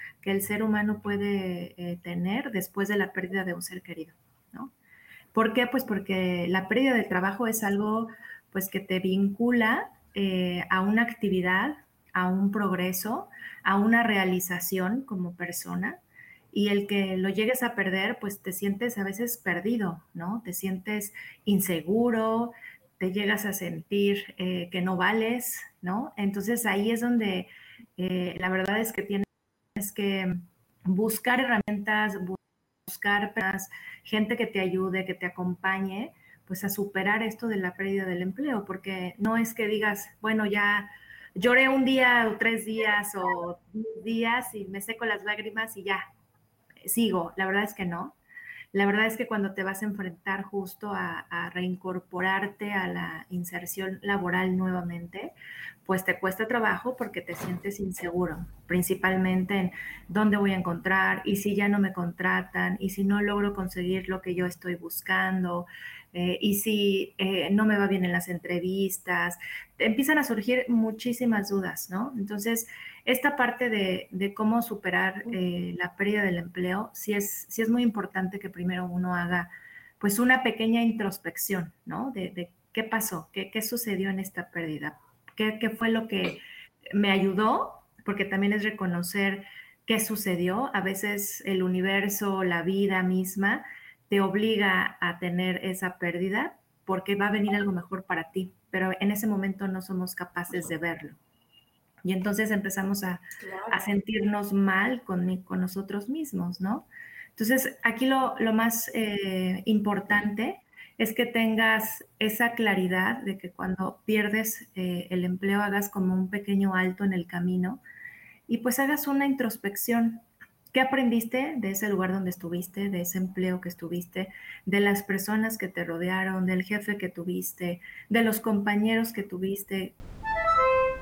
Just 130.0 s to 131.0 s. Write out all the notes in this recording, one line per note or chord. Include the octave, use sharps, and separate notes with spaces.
A5
E5
E6
C5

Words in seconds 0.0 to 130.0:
que el ser humano puede eh, tener después de la pérdida de un ser querido, ¿no? ¿Por qué? Pues porque la pérdida del trabajo es algo pues que te vincula eh, a una actividad a un progreso, a una realización como persona. Y el que lo llegues a perder, pues te sientes a veces perdido, ¿no? Te sientes inseguro, te llegas a sentir eh, que no vales, ¿no? Entonces ahí es donde eh, la verdad es que tienes que buscar herramientas, buscar gente que te ayude, que te acompañe, pues a superar esto de la pérdida del empleo, porque no es que digas, bueno, ya lloré un día o tres días o días y me seco las lágrimas y ya, sigo. La verdad es que no. La verdad es que cuando te vas a enfrentar justo a, reincorporarte a la inserción laboral nuevamente, pues te cuesta trabajo porque te sientes inseguro, principalmente en dónde voy a encontrar y si ya no me contratan y si no logro conseguir lo que yo estoy buscando, eh, y si eh, no me va bien en las entrevistas, empiezan a surgir muchísimas dudas, ¿no? Entonces, esta parte de, cómo superar eh, la pérdida del empleo, sí es, sí es muy importante que primero uno haga pues una pequeña introspección, ¿no? De, qué pasó, qué, qué, sucedió en esta pérdida, qué, qué fue lo que me ayudó, porque también es reconocer qué sucedió. A veces el universo, la vida misma, te obliga a tener esa pérdida porque va a venir algo mejor para ti, pero en ese momento no somos capaces de verlo. Y entonces empezamos a, sentirnos mal con, con, nosotros mismos, ¿no? Entonces, aquí lo, más eh, importante es que tengas esa claridad de que cuando pierdes eh, el empleo hagas como un pequeño alto en el camino y pues hagas una introspección ¿Qué aprendiste de ese lugar donde estuviste, de ese empleo que estuviste, de las personas que te rodearon, del jefe que tuviste, de los compañeros que tuviste?